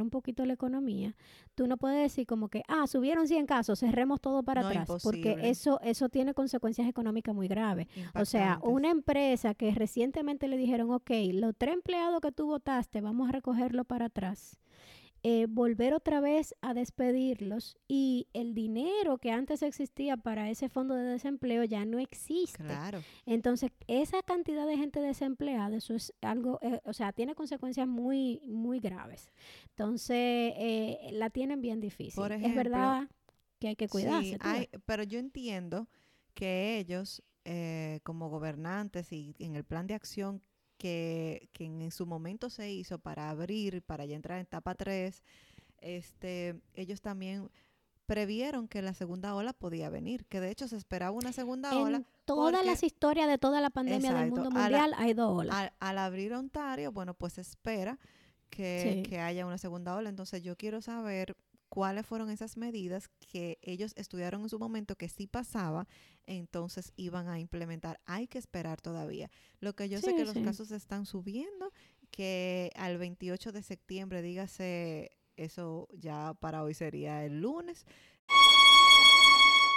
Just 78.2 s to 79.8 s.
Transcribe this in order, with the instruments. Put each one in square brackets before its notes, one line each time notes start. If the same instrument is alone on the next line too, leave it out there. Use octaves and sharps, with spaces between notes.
[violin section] C#6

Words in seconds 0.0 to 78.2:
un poquito la economía, tú no puedes decir como que, ah, subieron 100 casos, cerremos todo para No, atrás. Porque imposible. eso, eso tiene consecuencias económicas muy graves. O sea, una empresa que recientemente le dijeron, ok, los tres empleados que tú votaste, vamos a recogerlo para atrás. eh, volver otra vez a despedirlos y el dinero que antes existía para ese fondo de desempleo ya no existe. Claro. Entonces, esa cantidad de gente desempleada, eso es algo, eh, o sea, tiene consecuencias muy, muy graves. Entonces, eh, la tienen bien difícil. Por es ejemplo, verdad que hay que cuidarse. Sí, hay- pero yo entiendo que ellos, como gobernantes y en el plan de acción que, que en su momento se hizo para abrir, para ya entrar en etapa 3, este, ellos también previeron que la segunda ola podía venir, que de hecho se esperaba una segunda ola. En todas porque las historias de toda la pandemia del mundo a la- mundial hay dos olas. al, al abrir Ontario, bueno, pues se espera que, Sí. que haya una segunda ola. Entonces yo quiero saber cuáles fueron esas medidas que ellos estudiaron en su momento que si pasaba, entonces iban a implementar. Hay que esperar todavía. Lo que yo sé Sí, que los sí. casos están subiendo, que al 28 de septiembre, dígase, eso ya para hoy sería el lunes,